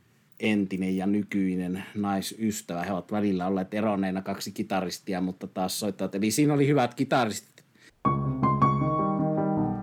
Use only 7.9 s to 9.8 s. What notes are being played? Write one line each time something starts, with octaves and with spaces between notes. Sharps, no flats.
C#2 C#6
C3
C#2 C6
C#2 C#6
D#3
G3
D#3
G3
B1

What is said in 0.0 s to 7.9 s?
entinen ja nykyinen naisystävä. He ovat välillä olleet eronneina kaksi kitaristia, mutta taas soittavat. Eli siinä oli hyvät kitaristit.